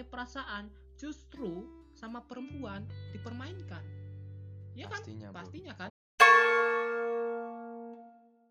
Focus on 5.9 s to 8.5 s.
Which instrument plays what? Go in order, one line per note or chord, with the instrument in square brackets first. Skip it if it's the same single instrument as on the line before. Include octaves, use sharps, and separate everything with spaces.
[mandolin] A#3 A5 C#6